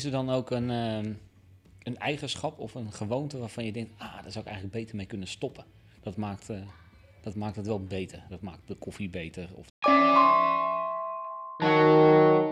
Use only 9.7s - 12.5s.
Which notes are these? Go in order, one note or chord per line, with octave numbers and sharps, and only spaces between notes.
C#4 D5 E5 G#5 D6
C6 C#6
D#3 F#3 F#4 C#5 A5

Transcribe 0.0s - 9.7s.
er dan ook een, ehm, een eigenschap of een gewoonte waarvan je denkt, ah, daar zou ik eigenlijk beter mee kunnen stoppen. Dat maakt, eh, dat maakt het wel beter. Dat maakt de koffie beter of